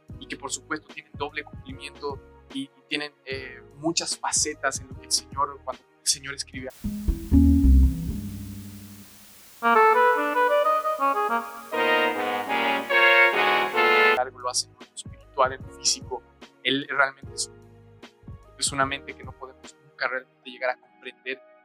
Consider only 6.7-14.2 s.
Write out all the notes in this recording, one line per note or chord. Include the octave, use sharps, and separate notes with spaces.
G#3
E4
D#2 C#4
C2
E3
G2 G#3
A#3
A4
B4
D4
B4
D5
D#5
D#5
C#4
G#4
A#3
A#2 B3 D#4 A#4 C5 D#5
G#2 B3
A#2 G3 G#3 A#3 C#4
F4 A#4 C5 C#5
E2 G#2 D3 G#3 F#4 G#4
A#2 G#3 B3 F4 A4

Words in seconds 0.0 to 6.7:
y que por supuesto tienen doble cumplimiento y, y tienen eh, muchas facetas en lo que el Señor, cuando el Señor escribe